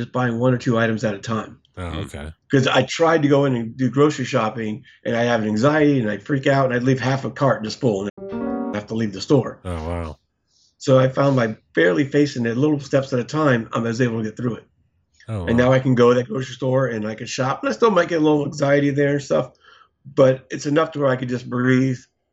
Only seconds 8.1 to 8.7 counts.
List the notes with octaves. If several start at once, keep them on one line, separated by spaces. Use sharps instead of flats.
G3
A#3
C#4
B3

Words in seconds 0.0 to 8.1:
just buying one or two items at a time. Oh, hmm. okay. Because I tried to go in and do grocery shopping and I have an anxiety and I'd freak out and I'd leave half a cart just full and